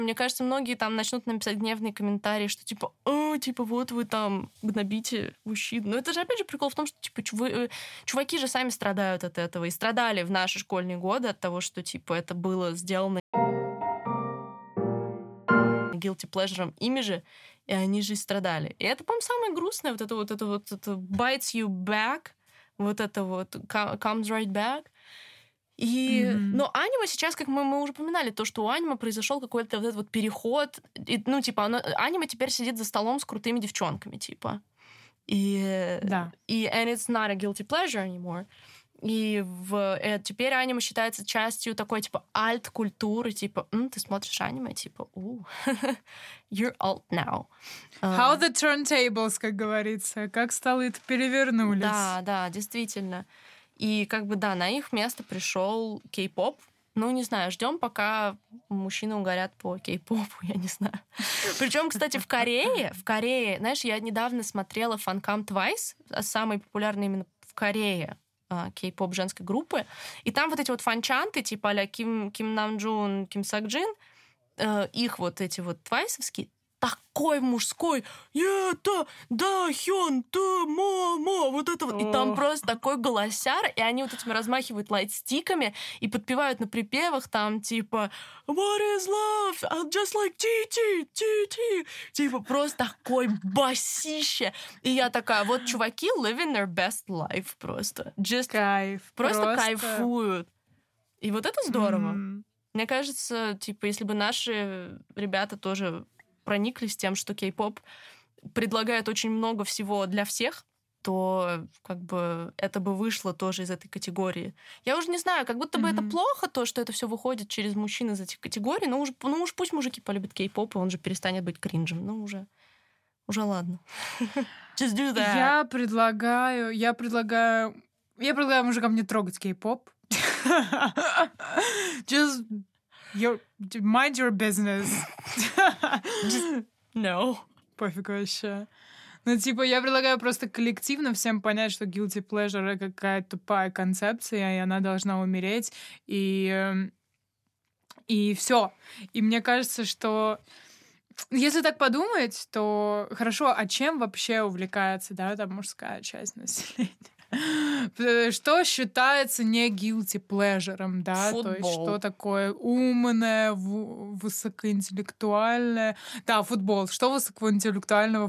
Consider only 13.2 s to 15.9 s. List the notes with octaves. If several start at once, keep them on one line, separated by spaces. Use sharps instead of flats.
C3 G3 A#3 F5 A#5
F5 A#5
C3 G3 A#3 A#5 D6
A#2 G3 A#3
A#2 G3 A#3 C6 F6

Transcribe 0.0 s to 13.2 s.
мне кажется, многие там начнут написать гневные комментарии, что типа, о, типа, вот вы там гнобите мужчин. Но это же, опять же, прикол в том, что, типа, чув... Э, чуваки же сами страдают от этого и страдали в наши школьные годы от того, что, типа, это было сделано